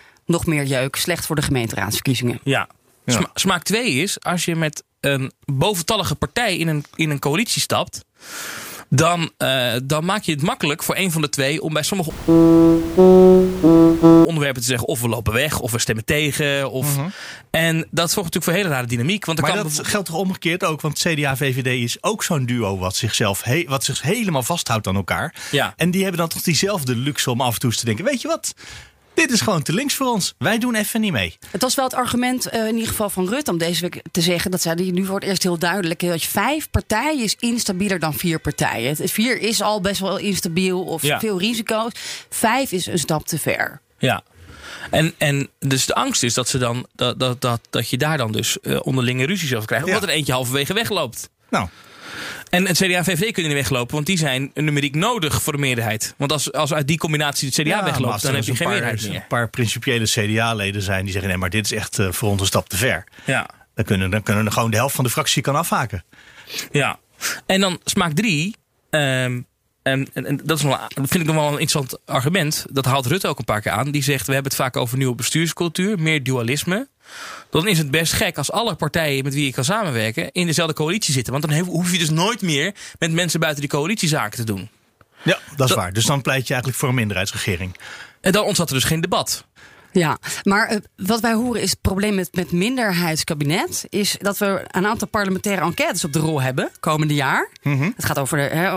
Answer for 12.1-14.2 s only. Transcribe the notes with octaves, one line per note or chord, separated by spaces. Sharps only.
E3
F#3
D#3
E3
E3